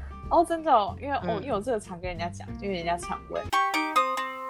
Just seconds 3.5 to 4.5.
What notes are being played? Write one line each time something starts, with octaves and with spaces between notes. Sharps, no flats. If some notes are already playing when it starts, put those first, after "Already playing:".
G4 C#6
D#4 D6
C4 D#6
C4